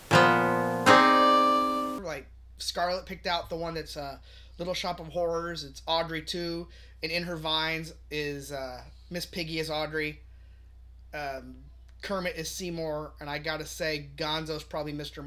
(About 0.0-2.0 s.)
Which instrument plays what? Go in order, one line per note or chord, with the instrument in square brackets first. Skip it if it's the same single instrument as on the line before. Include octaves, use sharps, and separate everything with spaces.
[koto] A#2 F3 B3
[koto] C4 D#4 G#4 [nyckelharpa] D5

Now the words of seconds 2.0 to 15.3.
Like Scarlett picked out the one that's uh, Little Shop of Horrors. It's Audrey too, and in her vines is uh, Miss Piggy is Audrey. Um, Kermit is Seymour, and I gotta say Gonzo's probably Mr.